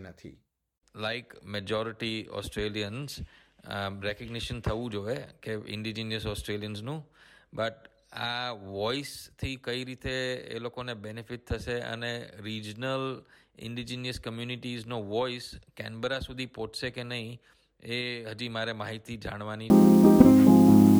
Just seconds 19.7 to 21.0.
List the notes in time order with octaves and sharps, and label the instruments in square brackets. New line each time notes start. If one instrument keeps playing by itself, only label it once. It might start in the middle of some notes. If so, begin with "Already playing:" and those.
Already playing: [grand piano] F3 C4 D#4 G4 [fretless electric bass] G#3
[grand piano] F3
C4 D#4 G4
[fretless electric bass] B3
[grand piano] G#2 [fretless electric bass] C4
[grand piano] F3 G#3
G#2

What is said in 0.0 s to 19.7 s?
નથી. લાઈક મેજોરિટી ઓસ્ટ્રેલિયન્સ રેકગ્નિશન થવું જોઈએ કે ઇન્ડિજિનિયસ ઓસ્ટ્રેલિયન્સનું બટ આ વોઇસથી કઈ રીતે એ લોકોને બેનિફિટ થશે અને રિજનલ ઇન્ડિજિનિયસ કમ્યુનિટીઝનો વોઇસ કેનબરા સુધી પહોંચશે કે નહીં, એ હજી મારે માહિતી જાણવાની